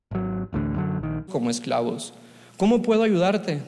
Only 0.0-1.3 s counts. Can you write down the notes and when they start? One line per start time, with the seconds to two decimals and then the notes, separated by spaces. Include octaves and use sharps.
0.11 G#1 F#3
0.53 A1 D2 A2 D3
0.76 F#2 D3 F#3
0.99 A#1 D#3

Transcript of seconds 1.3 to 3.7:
como esclavos. ¿Cómo puedo ayudarte?